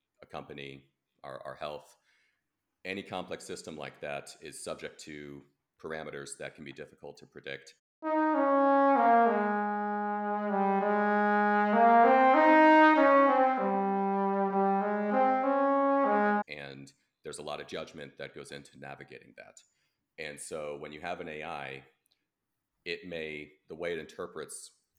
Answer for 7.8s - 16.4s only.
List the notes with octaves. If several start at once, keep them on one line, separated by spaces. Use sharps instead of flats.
D#4
C#4
A#3
G#3
G3
G#3
A#3
C4
D#4
C#4
C4
G3
G3
G#3
C4
C#4
G#3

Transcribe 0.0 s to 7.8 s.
a company, our, our health, any complex system like that is subject to parameters that can be difficult to predict.